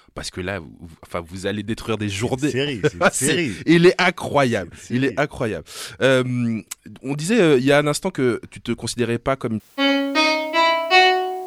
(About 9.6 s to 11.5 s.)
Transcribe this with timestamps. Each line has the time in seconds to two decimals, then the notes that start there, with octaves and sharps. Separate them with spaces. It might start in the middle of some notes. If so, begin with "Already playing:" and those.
9.78 C#4
10.15 D#4
10.53 E4
10.91 F#4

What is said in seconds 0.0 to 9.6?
parce que là vous, enfin vous allez détruire des journées Série, série. il est incroyable il est incroyable Euh, on disait euh, il y a un instant que tu te considérais pas comme une